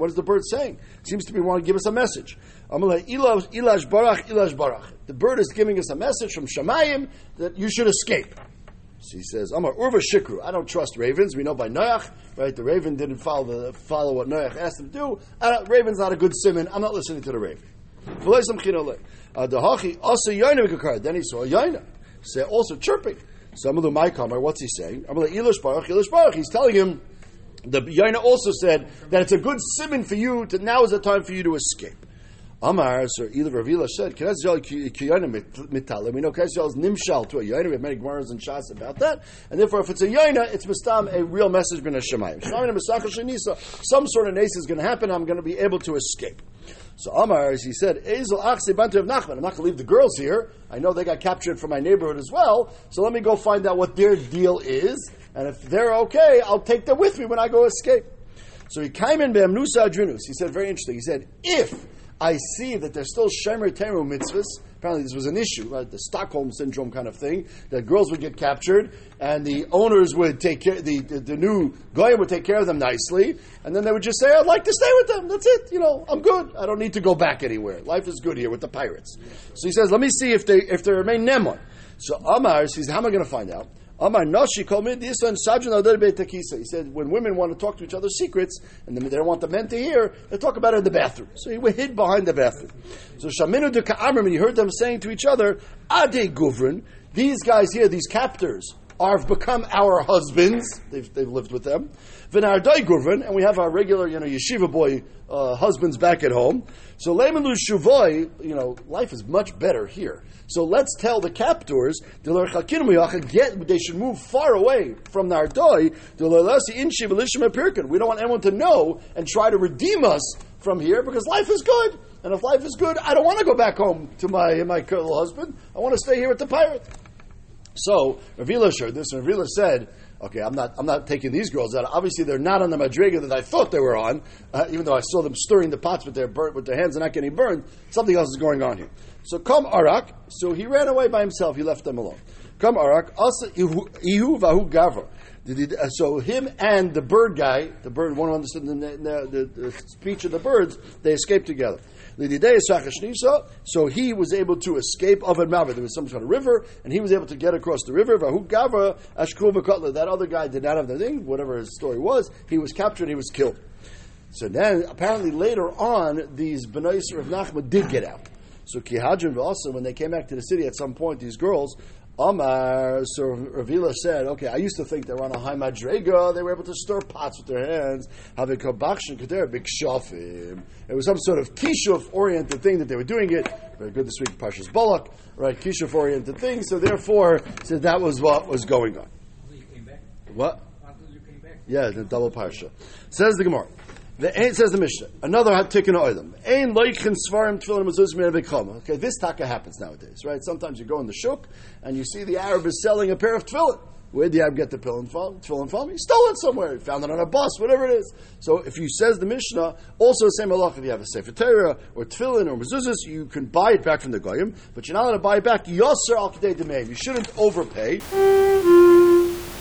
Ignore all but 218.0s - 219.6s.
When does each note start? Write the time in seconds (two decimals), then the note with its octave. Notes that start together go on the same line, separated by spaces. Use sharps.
218.14 G4
218.65 F4